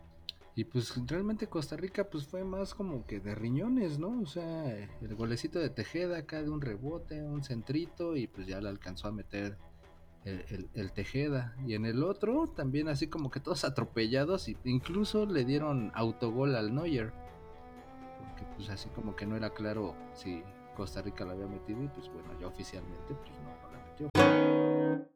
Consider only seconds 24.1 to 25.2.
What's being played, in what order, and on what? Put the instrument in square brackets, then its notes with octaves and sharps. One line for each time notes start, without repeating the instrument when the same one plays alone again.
[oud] D#3 B3 C#4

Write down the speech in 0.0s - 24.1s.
Y pues realmente Costa Rica pues fue más como que de riñones, ¿no? O sea, el golecito de Tejeda acá de un rebote, un centrito y pues ya le alcanzó a meter el, Tejeda. Y en el otro también así como que todos atropellados y incluso le dieron autogol al Neuer. Porque pues así como que no era claro si Costa Rica lo había metido y pues bueno, ya oficialmente pues no, no la metió,